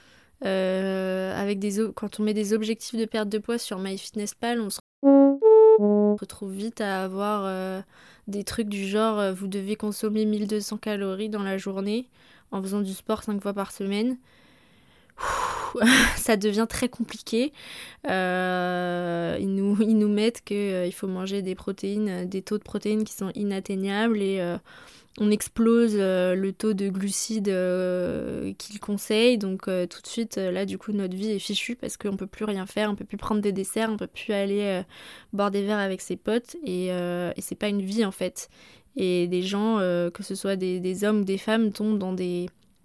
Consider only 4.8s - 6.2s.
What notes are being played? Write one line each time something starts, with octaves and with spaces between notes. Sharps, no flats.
C#4
A4
G#3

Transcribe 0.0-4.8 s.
avec des quand on met des objectifs de perte de poids sur MyFitnessPal, on se